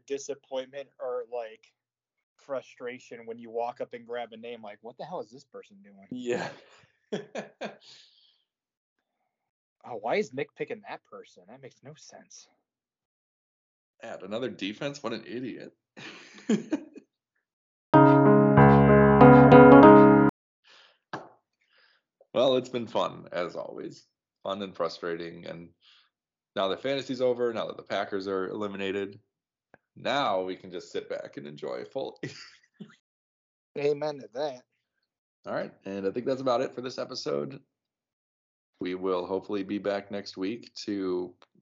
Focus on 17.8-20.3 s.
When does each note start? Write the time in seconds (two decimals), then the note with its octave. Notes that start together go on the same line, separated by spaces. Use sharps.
17.94 C#3 D#4
18.25 G#3
18.57 C#2
18.88 G#3
19.20 C#3 B3
19.52 C#3 B3
19.72 C#4
19.83 G#3 D#4